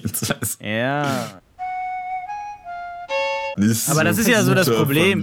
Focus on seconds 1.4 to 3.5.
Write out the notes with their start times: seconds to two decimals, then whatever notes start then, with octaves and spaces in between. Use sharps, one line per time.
1.59 F#5
2.28 G#5
2.65 F5
3.09 C#5 A5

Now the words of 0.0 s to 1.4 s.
Ja.